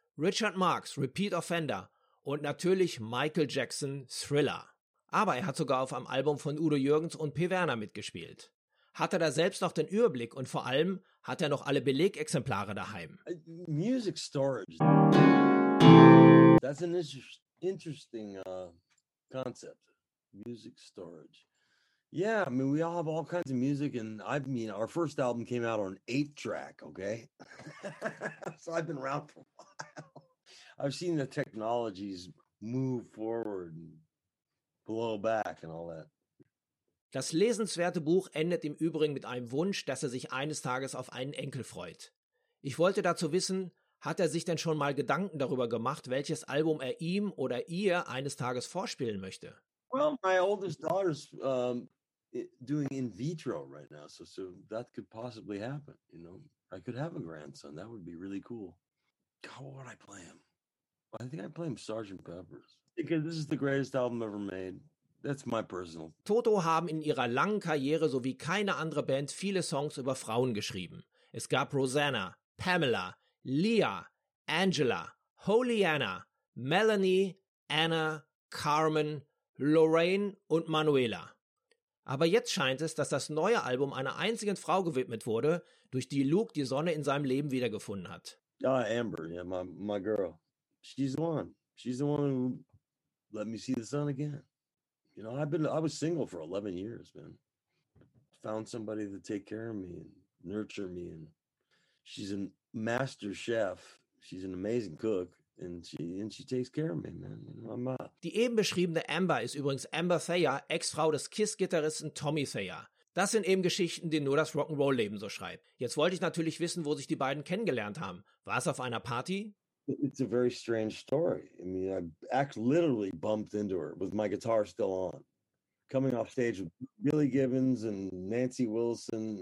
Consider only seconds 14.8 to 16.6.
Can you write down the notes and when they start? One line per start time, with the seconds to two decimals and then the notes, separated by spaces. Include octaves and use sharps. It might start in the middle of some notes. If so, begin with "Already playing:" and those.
Already playing: D#3 G3 A#3 C#4
15.12 G#3 C#4 F#4
15.80 C3 E3 A3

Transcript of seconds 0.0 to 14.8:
Richard Marx, Repeat Offender und natürlich Michael Jackson, Thriller. Aber er hat sogar auf einem Album von Udo Jürgens und P. Werner mitgespielt. Hat er da selbst noch den Überblick und vor allem hat er noch alle Belegexemplare daheim? Music storage.